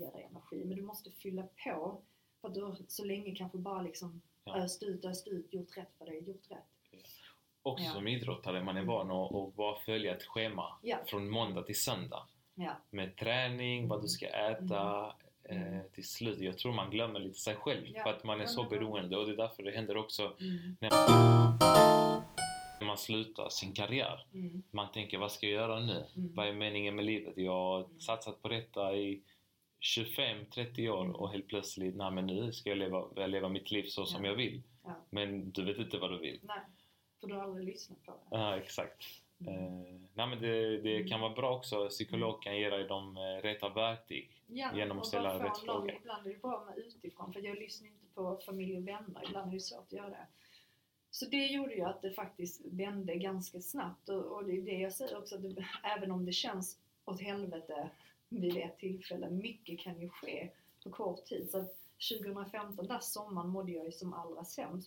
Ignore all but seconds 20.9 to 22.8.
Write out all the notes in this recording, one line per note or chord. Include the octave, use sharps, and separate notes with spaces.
C#4 D#4 D5 G5
D#2 A#2 E4 G4 D6 D#6
C4 D#4 F#4 E5 G5 A#5
D#3 A3 F4 D#5 A5 A#5
F#5